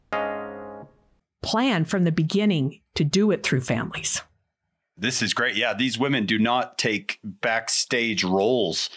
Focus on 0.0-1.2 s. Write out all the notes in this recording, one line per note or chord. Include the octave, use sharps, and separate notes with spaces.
G#2 G#3 C#4 D4 D#5 F5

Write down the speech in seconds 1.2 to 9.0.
plan from the beginning to do it through families. This is great. Yeah, these women do not take backstage roles.